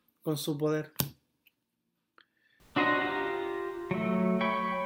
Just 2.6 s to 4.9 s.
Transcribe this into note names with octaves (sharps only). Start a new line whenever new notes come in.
D4 F#4 C5 D#5 A#5
F4 G4 A#5
F#3 A3
C#5 G5 B5 C#6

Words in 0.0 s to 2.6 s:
con su poder.